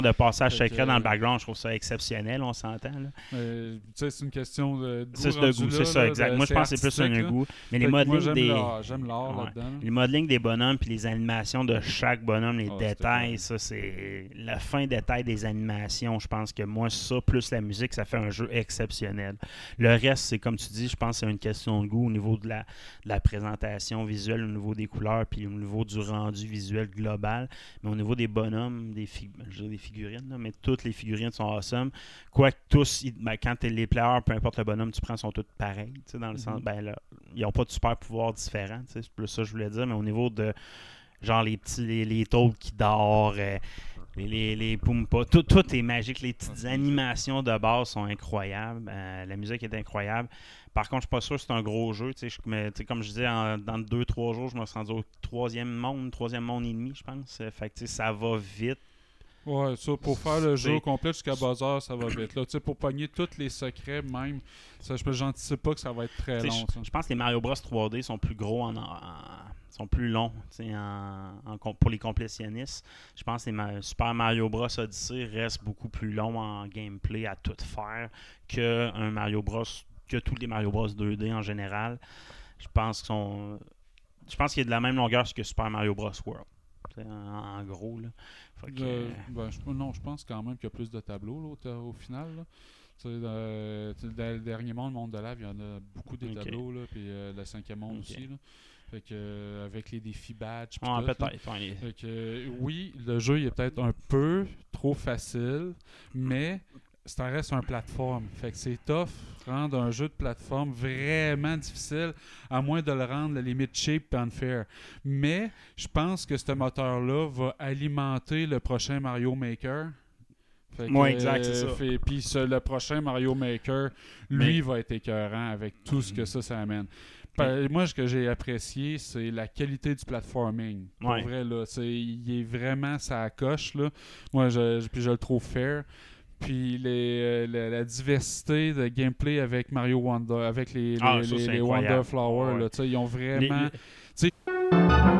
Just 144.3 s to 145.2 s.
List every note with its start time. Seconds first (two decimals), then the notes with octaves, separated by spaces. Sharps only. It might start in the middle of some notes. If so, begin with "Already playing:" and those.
144.47 F#4
144.72 E3 F3 D4 F#4 A4 A5
144.88 D2 B2 A5 D#6 F#6
145.03 F#3 G3 B3 C4 F4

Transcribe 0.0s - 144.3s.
de passages secrets dans le background, je trouve ça exceptionnel, on s'entend. c'est une question de goût. C'est de rendu goût, là, c'est ça, exact. Moi, je pense que c'est plus un goût. Mais les Fait modelings des. J'aime l'art Ouais. là-dedans. là. Les modelings des bonhommes puis les animations de chaque bonhomme, les Ah, détails, ça c'est la fin détail des animations. Je pense que moi ça plus la musique, ça fait un jeu exceptionnel. Le reste, c'est comme tu dis, je pense que c'est une question de goût au niveau de la, de la présentation visuelle, au niveau des couleurs puis au niveau du rendu visuel global. Mais au niveau des bonhommes, des, fi- je veux dire des figurines, là, mais toutes les figurines sont awesome. Quoique tous, ils- ben, quand t'es les players, peu importe le bonhomme, tu prends, sont tous pareils. Dans le Mhm. sens, ben là, ils n'ont pas de super pouvoirs différents. C'est plus ça que je voulais dire. Mais au niveau de genre les petits les, les qui dorent, euh, les, les, les Poompas, tout, tout est magique. Les petites animations de base sont incroyables. Euh, la musique est incroyable. Par contre, je suis pas sûr que c'est un gros jeu. je- mais, comme je disais, en- dans 2-3 jours, je me suis rendu au troisième monde, troisième monde et demi, je pense. Euh, Fait que ça va vite. Ouais, ça, pour faire le jeu complet jusqu'à Buzzer, ça va vite. Là, pour pogner tous les secrets, même, ça, je j'anticipe pas que ça va être très long. je, pense que les Mario Bros 3D sont plus gros en, en- sont plus longs en, en pour les complétionnistes. Je pense que Super Mario Bros Odyssey reste beaucoup plus long en gameplay à tout faire que un Mario Bros que tous les Mario Bros 2D en général. Je pense qu'ils sont je pense qu'il est de la même longueur que Super Mario Bros World. En, en gros là. Fait que, Euh, ben, je, non, je pense quand même qu'il y a plus de tableaux là, au, final. là. Sais, dans le dernier monde, le monde de lave, il y en a beaucoup des Ok. tableaux, là, puis euh, le cinquième monde aussi. Là. Fait que, euh, avec les défis peut-être. ouais, Fait que, euh, oui, le jeu il est peut-être un peu trop facile, mais ça reste un plateforme. Fait que c'est tough rendre un jeu de plateforme vraiment difficile, à moins de le rendre la limite cheap et unfair. Mais je pense que ce moteur-là va alimenter le prochain Mario Maker. Fait que, Ouais, exact, c'est ça. Puis le prochain Mario Maker, lui, va être écœurant avec tout ce que ça, ça amène. Moi, ce que j'ai apprécié, c'est la qualité du platforming. Pour Ouais. vrai, là, c'est- il est vraiment ça coche. Là. Moi, je, je- puis je le trouve fair. Puis les, euh, la, la diversité de gameplay avec Mario Wonder, avec les, les, Ah, ça, les-. Wonder Flower, Ouais. là, tu sais, ils ont vraiment. Les- Tu sais,